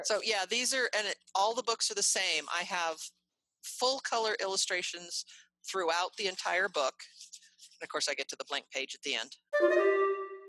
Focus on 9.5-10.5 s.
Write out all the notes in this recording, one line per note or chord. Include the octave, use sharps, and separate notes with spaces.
D5
F4
D#5
G4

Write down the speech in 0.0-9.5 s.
So yeah, these are and it, all the books are the same. I have full color illustrations throughout the entire book. And of course, I get to the blank page at the end.